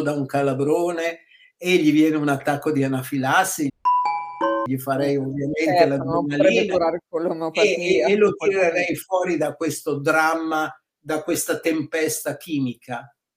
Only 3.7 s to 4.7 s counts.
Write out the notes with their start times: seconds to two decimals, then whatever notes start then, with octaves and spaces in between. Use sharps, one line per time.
3.85 B5
4.05 G#5
4.41 E4 C#5 C6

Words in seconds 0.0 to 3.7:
da un calabrone e gli viene un attacco di anafilassi,